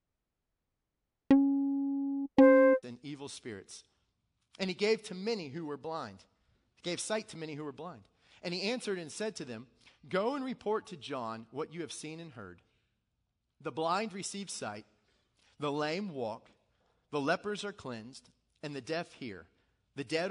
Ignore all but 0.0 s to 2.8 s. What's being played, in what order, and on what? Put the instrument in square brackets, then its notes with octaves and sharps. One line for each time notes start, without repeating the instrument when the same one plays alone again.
[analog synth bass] C#4
[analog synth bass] C#4 [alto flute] C5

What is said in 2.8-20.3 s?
and evil spirits and he gave to many who were blind. He gave sight to many who were blind. And he answered and said to them, Go and report to John what you have seen and heard. The blind receive sight, the lame walk, the lepers are cleansed, and the deaf hear. The dead